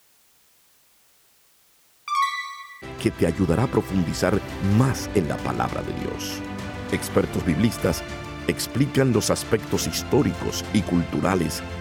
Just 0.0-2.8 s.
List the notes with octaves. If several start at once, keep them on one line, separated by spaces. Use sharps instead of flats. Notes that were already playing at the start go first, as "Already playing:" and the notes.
D6
C#6
B6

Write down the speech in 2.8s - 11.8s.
que te ayudará a profundizar más en la palabra de Dios. Expertos biblistas explican los aspectos históricos y culturales